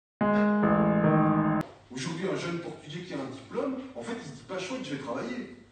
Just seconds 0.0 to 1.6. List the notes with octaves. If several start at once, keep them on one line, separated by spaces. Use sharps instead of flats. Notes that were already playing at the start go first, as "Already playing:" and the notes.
G#3
A1
D#3